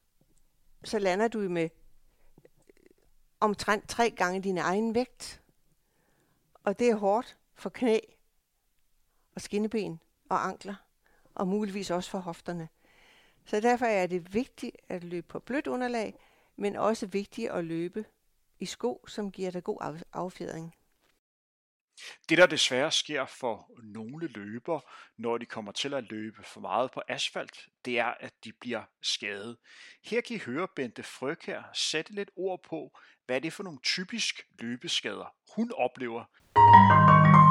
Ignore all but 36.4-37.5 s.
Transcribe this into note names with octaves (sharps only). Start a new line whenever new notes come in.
G#2 A#5
A#5
G3 B5
D#3 C6
D#3 C#6
G3 C#6
C6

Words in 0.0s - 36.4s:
så lander du med øh, omtrent tre gange din egen vægt. Og det er hårdt for knæ og skinneben og ankler, og muligvis også for hofterne. Så derfor er det vigtigt at løbe på blødt underlag, men også vigtigt at løbe i sko, som giver dig god affjedring. Det der desværre sker for nogle løber, når de kommer til at løbe for meget på asfalt, det er, at de bliver skadet. Her kan I høre Bente her sætte lidt ord på, hvad det er for nogle typisk løbeskader, hun oplever